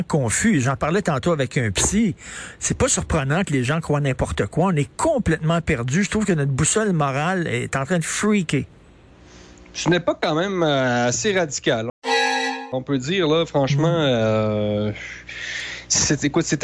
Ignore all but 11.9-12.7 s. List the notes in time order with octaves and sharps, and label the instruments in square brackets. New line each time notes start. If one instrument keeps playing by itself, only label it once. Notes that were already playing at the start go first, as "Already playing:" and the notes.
[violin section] C4 A#4 G#5 A5 B6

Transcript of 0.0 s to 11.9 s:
confus. J'en parlais tantôt avec un psy. C'est pas surprenant que les gens croient n'importe quoi. On est complètement perdu. Je trouve que notre boussole morale est en train de freaker. Ce n'est pas quand même euh, assez radical,